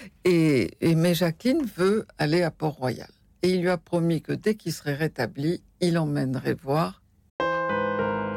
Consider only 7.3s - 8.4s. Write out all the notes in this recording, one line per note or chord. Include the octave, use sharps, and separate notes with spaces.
E3 C5
G#2 B4
G#1 A#4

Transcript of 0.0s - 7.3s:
Et, et mais Jacqueline veut aller à Port-Royal. Et il lui a promis que dès qu'il serait rétabli, il emmènerait voir